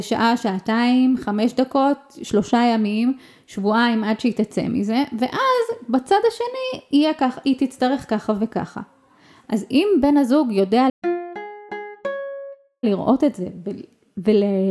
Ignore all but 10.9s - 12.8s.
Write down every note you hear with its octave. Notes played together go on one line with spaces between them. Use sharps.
F4
G#4
G#4
C#5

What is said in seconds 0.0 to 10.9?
שעה, שעתיים, חמש דקות, שלושה ימים, שבועיים עד שהיא תצא מזה, ואז בצד השני יהיה כך, היא תצטרך ככה וככה. אז אם בן הזוג יודע